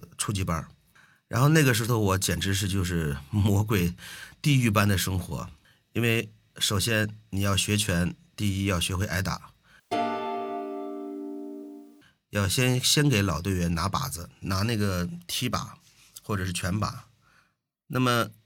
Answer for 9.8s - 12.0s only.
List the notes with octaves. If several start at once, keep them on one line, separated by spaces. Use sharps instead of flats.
A#3 D4 G4 A4 D#5 F5